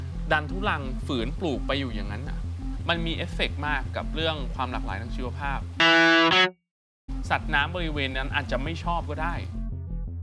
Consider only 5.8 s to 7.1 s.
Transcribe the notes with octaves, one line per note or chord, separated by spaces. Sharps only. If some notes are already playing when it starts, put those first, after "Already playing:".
Already playing: E3
F#3